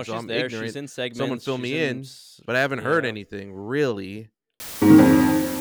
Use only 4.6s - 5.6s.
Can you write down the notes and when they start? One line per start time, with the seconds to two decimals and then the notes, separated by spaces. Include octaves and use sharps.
4.81 G#2
4.90 D#3
4.98 F2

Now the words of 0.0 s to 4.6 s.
so she's I'm there. ignorant. She's in segments. Someone fill she's me in, s- but I haven't heard yeah. anything really.